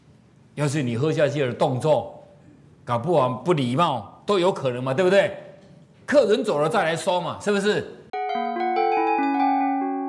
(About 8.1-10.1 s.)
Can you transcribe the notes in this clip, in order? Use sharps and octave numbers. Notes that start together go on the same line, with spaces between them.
G#4 F#5
F5
A#3
F5
F4 F#5
A4 G5
G#5
E4
G#5
C#4 G#5
F#5
C#4 G5
C#4
F#4